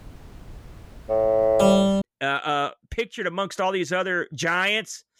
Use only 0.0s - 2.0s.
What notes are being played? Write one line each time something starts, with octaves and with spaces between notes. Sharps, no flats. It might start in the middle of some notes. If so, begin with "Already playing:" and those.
A2
G3